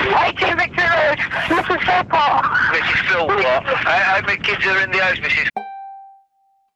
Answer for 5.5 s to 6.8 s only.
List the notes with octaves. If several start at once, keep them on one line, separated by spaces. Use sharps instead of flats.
G5